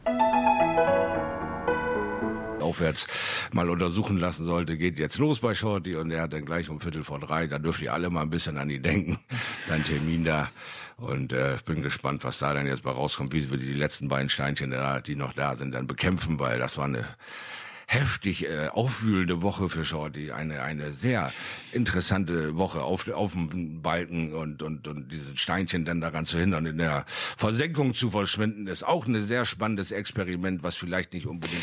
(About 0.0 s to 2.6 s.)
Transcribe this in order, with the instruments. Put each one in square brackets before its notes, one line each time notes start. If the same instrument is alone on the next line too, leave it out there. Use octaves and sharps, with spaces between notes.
[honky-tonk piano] B3 E5
A5
B3 G#5
G#5
E3 E5
B4
F#2 C#5
D#2
D#2
D#2 B4
G#3
A2